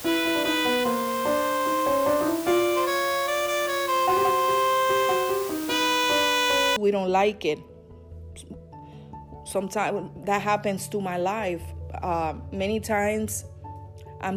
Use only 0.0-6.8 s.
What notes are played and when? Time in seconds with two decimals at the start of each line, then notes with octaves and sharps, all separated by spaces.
0.04 E4 B4
0.25 E4
0.35 D4
0.44 D#4 B4
0.65 B3
0.85 A#3 C5
1.25 D4
1.66 D#4
1.86 C#4
2.06 D4
2.21 D#4
2.27 E4
2.47 F4 D5
2.76 C5
2.87 C#5
3.27 D5
3.47 D5
3.67 C#5
3.88 C5
4.07 F#4 C5
4.17 G4
4.25 F#4
4.48 G4
4.89 G4
5.09 F#4
5.29 G4
5.49 D#4
5.69 D#4 B4
6.10 D4
6.50 C#4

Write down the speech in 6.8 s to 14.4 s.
we don't like it. Sometimes that happens to my life. Uh, many times I'm